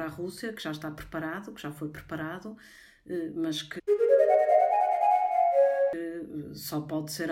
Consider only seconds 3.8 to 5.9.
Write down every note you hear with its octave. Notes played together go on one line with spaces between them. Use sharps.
G#4
A#4
C#5
D#5
F#5
D#5
F5
F#5
G#5
F#5
F5
G#5
F#5
F5
C#5